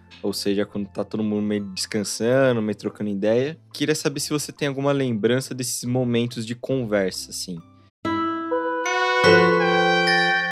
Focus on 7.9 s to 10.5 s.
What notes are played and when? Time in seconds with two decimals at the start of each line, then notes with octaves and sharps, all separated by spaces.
8.05 E4
8.51 B4
8.86 F#4 C#7
9.24 F3 A4 C5 C#6 F#6 B6
9.61 G5
10.07 A6 A#6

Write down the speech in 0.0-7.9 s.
ou seja, quando tá todo mundo meio descansando, meio trocando ideia. Queria saber se você tem alguma lembrança desses momentos de conversa, assim.